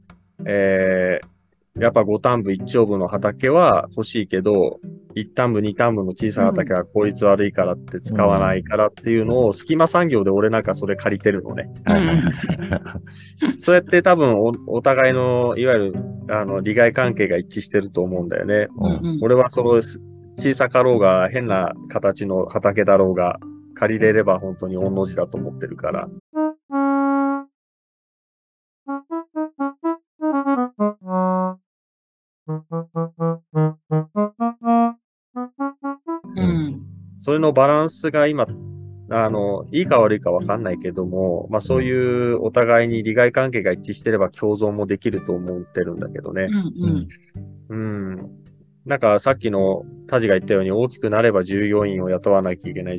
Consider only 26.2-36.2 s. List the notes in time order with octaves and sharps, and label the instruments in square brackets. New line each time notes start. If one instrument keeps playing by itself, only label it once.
[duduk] D#4
C#4
C#4
E4
D#4
C#4
E4
D#4
C#4
C#4
B3
G#3
F#3
D#3
E3
E3
E3
D#3
D#3
G#3
A#3
A#3
B3
C#4
C#4
E4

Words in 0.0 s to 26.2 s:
えー、やっぱ5単部1丁部の畑は欲しいけど、1単部2単部の小さい畑は効率悪いからって使わないからっていうのを、隙間産業で俺なんかそれ借りてるのね。そうやって多分おお互いの、いわゆる、あの、利害関係が一致してると思うんだよね。うんうん俺はその、小さかろうが、変な形の畑だろうが、借りれれば本当に御の字だと思ってるから。